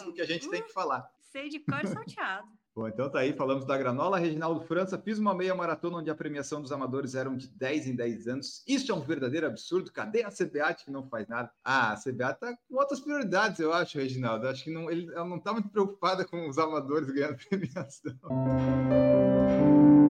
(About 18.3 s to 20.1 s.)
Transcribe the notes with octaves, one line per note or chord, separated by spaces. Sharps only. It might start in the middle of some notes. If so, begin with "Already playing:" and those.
Already playing: C3 E5
C4
C4
C4 D5
G3
C4
D3
D3